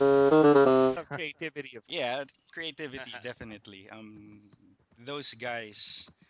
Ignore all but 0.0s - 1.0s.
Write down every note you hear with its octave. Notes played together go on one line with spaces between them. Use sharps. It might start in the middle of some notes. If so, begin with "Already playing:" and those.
Already playing: C#3
D#3
D3
C#3
C3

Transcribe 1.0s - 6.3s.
of creativity, of yeah, creativity definitely. Um, those guys,